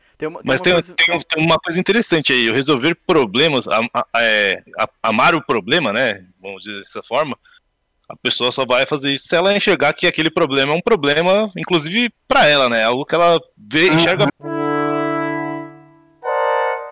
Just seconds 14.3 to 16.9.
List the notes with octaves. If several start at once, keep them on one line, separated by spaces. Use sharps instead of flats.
D3 E4
A#4 C5 D5 D#5 F#5 A5